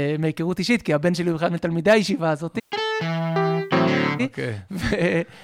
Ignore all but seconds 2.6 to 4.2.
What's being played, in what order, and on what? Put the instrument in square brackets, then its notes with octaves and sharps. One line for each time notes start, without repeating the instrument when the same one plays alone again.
[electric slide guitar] G#4 A4
E3
[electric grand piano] G4
[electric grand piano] A2 F#3 C4 [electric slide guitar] E3
[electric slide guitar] D3